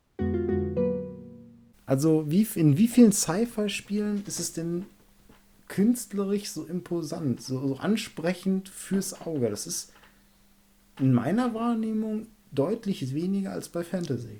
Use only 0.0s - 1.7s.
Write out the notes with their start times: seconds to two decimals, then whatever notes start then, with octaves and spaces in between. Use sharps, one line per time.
0.19 F2 D3 G#3 B3 F#4
0.34 F4
0.48 F2 D3 G#3 B3 F#4
0.77 A#2 F#3 A#3 B4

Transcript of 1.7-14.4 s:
Also wie, in wie vielen Sci-Fi-Spielen ist es denn künstlerisch so imposant, so, so ansprechend fürs Auge? Das ist in meiner Wahrnehmung deutlich weniger als bei Fantasy.